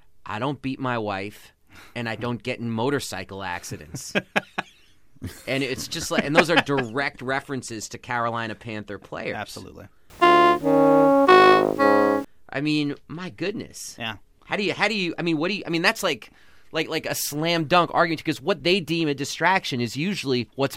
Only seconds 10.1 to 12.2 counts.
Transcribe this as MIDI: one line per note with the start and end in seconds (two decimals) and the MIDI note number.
10.22 10.54 38
10.22 10.52 65
10.63 11.06 51
10.63 11.27 61
11.28 11.72 32
11.28 11.59 66
11.79 12.17 44
11.79 12.19 61